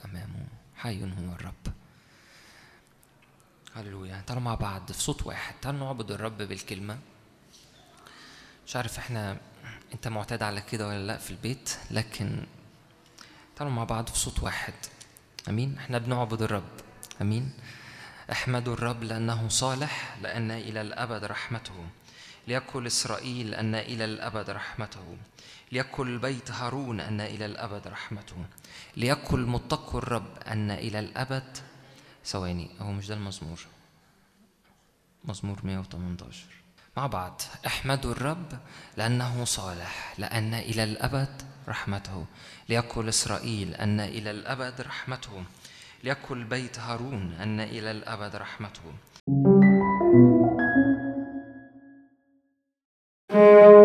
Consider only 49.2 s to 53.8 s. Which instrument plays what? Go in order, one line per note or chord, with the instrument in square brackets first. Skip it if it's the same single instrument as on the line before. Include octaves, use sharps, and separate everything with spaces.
[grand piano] C#3
G3
B6
B5
F4
B2
E4
F5
G#6
C#4
[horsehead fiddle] G#3